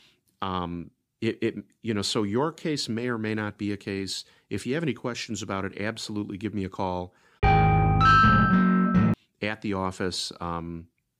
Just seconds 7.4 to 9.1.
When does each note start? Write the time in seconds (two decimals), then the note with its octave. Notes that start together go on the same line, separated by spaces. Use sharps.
7.43 G#1 E2 G#4 G5
8.01 E6 G6
8.23 F1 A2 G#3
8.50 F#3 A#3
8.94 A2 E3 F#3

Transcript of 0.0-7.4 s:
Um, it, it, you know, so your case may or may not be a case. If you have any questions about it, absolutely give me a call